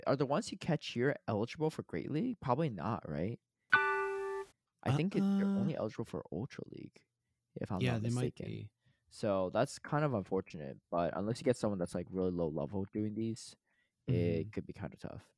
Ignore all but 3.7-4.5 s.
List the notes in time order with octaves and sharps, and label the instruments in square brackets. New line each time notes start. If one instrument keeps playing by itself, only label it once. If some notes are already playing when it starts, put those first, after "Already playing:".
[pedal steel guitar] G4 A5 D6 F#6